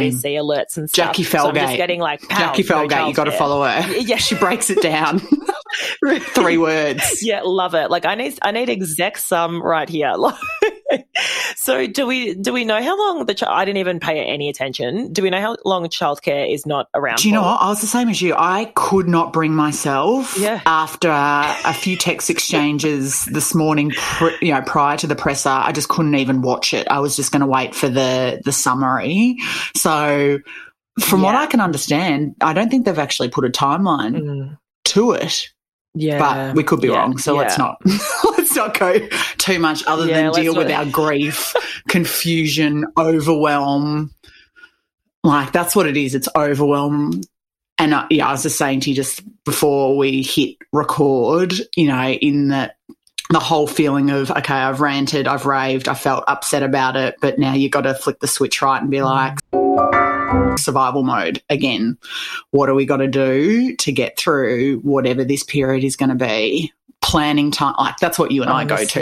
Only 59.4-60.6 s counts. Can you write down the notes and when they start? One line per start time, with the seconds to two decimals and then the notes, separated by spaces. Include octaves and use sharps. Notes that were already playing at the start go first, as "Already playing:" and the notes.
59.53 C#4 F4 G4 C#5 F#5
59.76 D5 F5 D6
59.93 D6 E6 F6 A6 B6 C#7
60.28 C2 B4 G5 B5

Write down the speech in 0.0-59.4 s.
the ABC alerts and stuff. Jacqui Felgate. So I'm just getting like, Jacqui Felgate, no you got to follow her. Yeah. She breaks it down. Three words. Yeah, love it. Like I need I need exec sum right here. so do we do we know how long the child? I didn't even pay any attention. Do we know how long childcare is not around? Do you for? know what? I was the same as you. I could not bring myself. Yeah. After a few text exchanges this morning, you know, prior to the presser, I just couldn't even watch it. I was just going to wait for the the summary. So. From yeah. what I can understand, I don't think they've actually put a timeline mm. to it. Yeah. But we could be yeah. wrong. So yeah. let's not let's not go too much other yeah, than deal with our grief, confusion, overwhelm. Like that's what it is. It's overwhelm. And uh, yeah, I was just saying to you just before we hit record, you know, in that the whole feeling of okay i've ranted i've raved i felt upset about it but now you got to flick the switch right and be like mm.